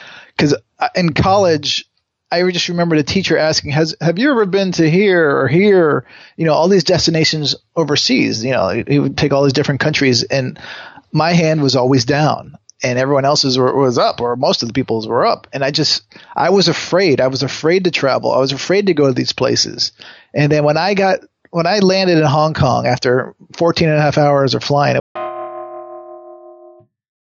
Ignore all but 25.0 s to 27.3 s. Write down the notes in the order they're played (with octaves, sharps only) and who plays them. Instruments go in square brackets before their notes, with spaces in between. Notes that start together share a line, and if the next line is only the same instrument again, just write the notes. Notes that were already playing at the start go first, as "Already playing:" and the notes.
[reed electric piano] F4 D#5 E5 F#5 C6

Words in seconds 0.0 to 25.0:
Because uh, in college, I just remember the teacher asking, "Has have you ever been to here or here? You know, all these destinations overseas. You know, he would take all these different countries, and my hand was always down, and everyone else's were, was up, or most of the people's were up. And I just, I was afraid. I was afraid to travel. I was afraid to go to these places. And then when I got when I landed in Hong Kong after 14 and a half hours of flying, it